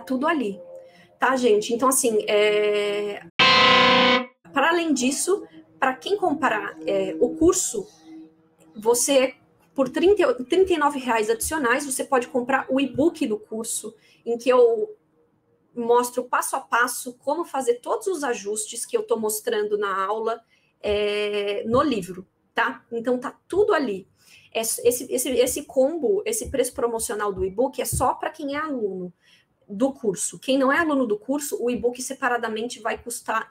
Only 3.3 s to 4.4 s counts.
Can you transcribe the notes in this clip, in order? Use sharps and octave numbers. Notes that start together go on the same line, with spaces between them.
B3 C5